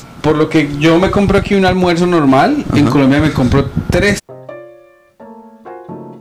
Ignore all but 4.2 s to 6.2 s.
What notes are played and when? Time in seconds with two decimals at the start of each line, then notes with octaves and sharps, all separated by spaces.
4.29 C3 D#5
4.49 F4 C#5 D5
5.20 A3 A#3 C#5 A5
5.65 F4 F#4 A#4 C5 F#5 G#5
5.88 C#3 F3 F#3 A3 A#3 D#4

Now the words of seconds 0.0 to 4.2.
por lo que yo me compro aquí un almuerzo normal, en Colombia me compro tres